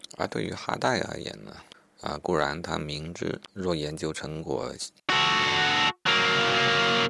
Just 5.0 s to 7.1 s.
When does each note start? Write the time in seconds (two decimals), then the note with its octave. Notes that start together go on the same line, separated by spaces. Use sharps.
5.10 F#4 A4
6.07 F#3 A#3